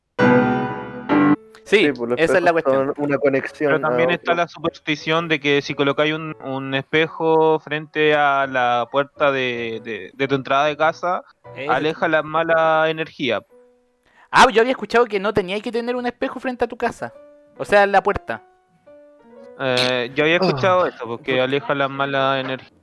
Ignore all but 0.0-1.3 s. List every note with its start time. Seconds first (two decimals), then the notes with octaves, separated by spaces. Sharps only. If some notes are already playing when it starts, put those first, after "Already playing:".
0.19 C#2 B2 B4
1.09 G2 D3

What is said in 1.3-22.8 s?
Sí, Sí, pues, esa es la cuestión. Una conexión. Pero también está la superstición de que si colocáis un, un espejo frente a la puerta de, de- de tu entrada de casa, Eh, aleja la mala energía. Ah, yo había escuchado que no tenías que tener un espejo frente a tu casa. O sea, en la puerta. Eh, yo había escuchado eso, porque aleja la mala energía.